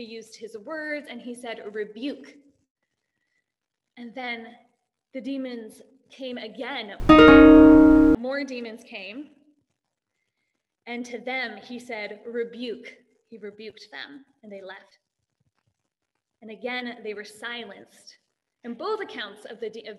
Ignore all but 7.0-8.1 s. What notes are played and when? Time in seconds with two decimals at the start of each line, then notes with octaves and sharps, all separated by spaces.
7.09 D#4
7.18 A#4
7.28 C#4